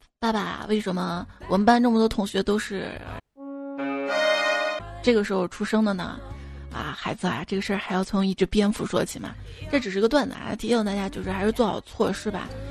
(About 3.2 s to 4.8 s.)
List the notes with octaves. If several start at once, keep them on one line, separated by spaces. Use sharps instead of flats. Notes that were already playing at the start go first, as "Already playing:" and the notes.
C#4
C#3
G#3 D4 D#4 D#5 F5 C6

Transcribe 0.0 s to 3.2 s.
爸爸，为什么我们班这么多同学都是